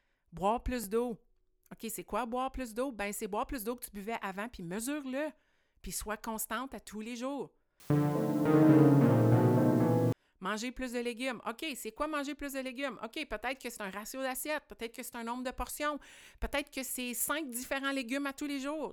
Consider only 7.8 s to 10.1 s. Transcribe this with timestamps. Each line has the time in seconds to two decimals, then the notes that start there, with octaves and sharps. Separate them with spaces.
7.90 D3 F3
8.14 A3 C4 D#4
8.38 F3
8.45 D#3
8.53 D3
8.61 A3 C4 D#4
8.69 C#3
8.85 C#3 F3
9.01 A#2
9.09 A3 C4 D#4
9.32 B2 F3
9.57 A3 C4 D#4
9.80 E3